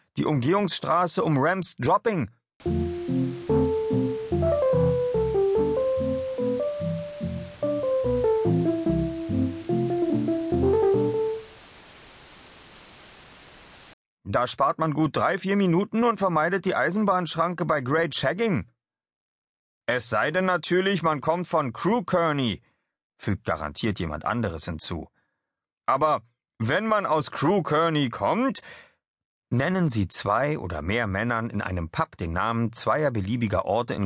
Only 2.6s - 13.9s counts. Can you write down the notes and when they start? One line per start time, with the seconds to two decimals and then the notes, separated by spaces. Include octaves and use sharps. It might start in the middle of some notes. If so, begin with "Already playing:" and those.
2.66 E2 D3 F3 A3 F4
3.08 C3 F3 C4
3.49 E2 D3 A3 C4 A4
3.90 B2 G3 C4
4.31 E2 D3 G3 F4
4.42 E5
4.52 D5
4.62 C5
4.73 E2 C3 E3 B4
5.14 C2 C3 F3 A4
5.35 G4
5.55 D2 D3 G3 B3 D4 A4
5.77 C5
5.97 F2 D3 A3 C4
6.38 B2 A3 C4 B4
6.60 D5
6.80 G2 E3 G3
7.21 F2 C3 F3 A3
7.62 B2 G3 D4 D5
7.83 C5
8.04 C2 B2 B3 B4
8.24 A4
8.45 A2 E3 G3 C4 F4
8.66 E4
8.86 C2 C3 E3 G3 E4
9.29 G2 F3 A3 C4
9.69 C3 F3 A3 F4
9.90 F4
10.02 E4
10.10 B2 A3 D4
10.28 E4
10.52 E2 C3 G3 C4 F4
10.63 G4
10.73 A4
10.83 G4
10.93 B2 G3 D4 A4
11.14 A4